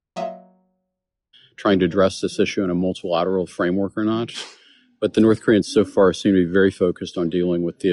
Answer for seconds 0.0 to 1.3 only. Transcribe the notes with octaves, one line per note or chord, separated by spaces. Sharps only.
F#3 A#3 F4 D#5 E5